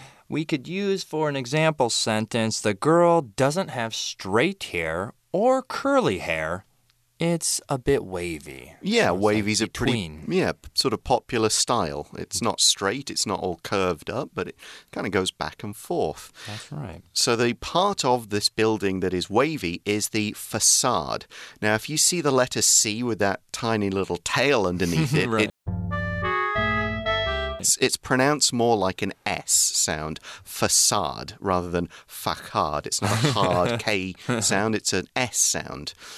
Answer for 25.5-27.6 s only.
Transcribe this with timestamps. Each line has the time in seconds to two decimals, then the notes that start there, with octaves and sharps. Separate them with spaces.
25.67 D#1 G2 F3
25.91 D5
26.23 F#4 G#4
26.55 A#1 G2 A3 E5
27.06 G1 A4 E5
27.26 C#2 G4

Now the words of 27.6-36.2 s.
it's it's pronounced more like an S sound, facade, rather than facade. It's not a hard K sound; it's an S sound.